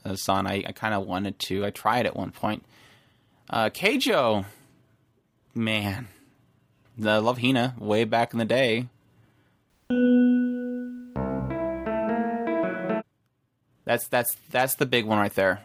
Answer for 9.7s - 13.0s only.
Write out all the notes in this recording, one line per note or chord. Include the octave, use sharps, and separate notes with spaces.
B3
C2
E4
A3
A#3
E4
F#3
A3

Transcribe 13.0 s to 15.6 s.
That's that's that's the big one right there.